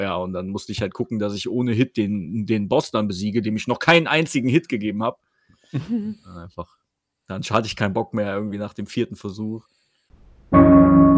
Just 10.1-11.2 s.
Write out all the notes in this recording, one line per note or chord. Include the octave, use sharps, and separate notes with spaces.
C2 F#2 E3 C#4 D#5 C#6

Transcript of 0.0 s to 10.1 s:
Ja, und dann musste ich halt gucken, dass ich ohne Hit den, den Boss dann besiege, dem ich noch keinen einzigen Hit gegeben habe. Einfach. Dann hatte ich keinen Bock mehr irgendwie nach dem vierten Versuch.